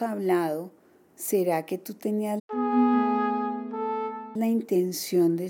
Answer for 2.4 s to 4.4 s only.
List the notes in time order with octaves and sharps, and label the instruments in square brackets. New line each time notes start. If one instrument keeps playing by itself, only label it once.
[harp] B3 [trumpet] G#4
[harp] B3
A3
[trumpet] A4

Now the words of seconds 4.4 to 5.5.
la intención de